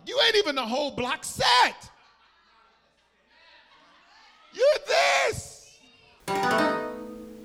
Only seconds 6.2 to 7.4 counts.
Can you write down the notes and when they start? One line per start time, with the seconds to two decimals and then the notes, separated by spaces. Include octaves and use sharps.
6.28 G3
6.35 A#4
6.43 B3
6.51 A3
6.58 D#4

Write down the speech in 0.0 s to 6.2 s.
You ain't even the whole block set. You're this.